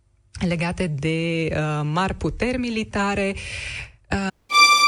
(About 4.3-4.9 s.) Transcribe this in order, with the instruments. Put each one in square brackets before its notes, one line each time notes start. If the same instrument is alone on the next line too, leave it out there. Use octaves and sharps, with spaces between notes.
[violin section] D6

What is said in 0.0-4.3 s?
legate de uh, mari puteri militare, Um,